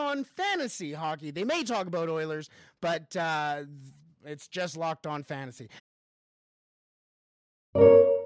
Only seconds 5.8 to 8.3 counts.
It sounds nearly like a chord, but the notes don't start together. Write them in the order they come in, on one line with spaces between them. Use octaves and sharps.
D5 A#4 C#5